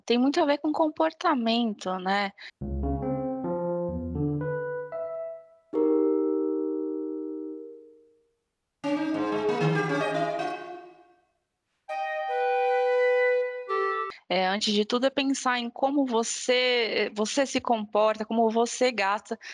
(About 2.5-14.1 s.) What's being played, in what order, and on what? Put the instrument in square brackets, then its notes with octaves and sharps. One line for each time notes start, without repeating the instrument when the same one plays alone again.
[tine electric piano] C#2
C#3
C4
F3
E2
D3
B4
E5
[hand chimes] D#4 G4 G#4 A#4
[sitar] C#4
D#4
G#2
G#3
A#3
D#3
G4
C#4
D#5
E4
F4
[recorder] D#5 [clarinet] G5
[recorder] B4
[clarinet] G4 [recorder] A4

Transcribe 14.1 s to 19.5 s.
É, antes de tudo, é pensar em como você, você se comporta, como você gasta,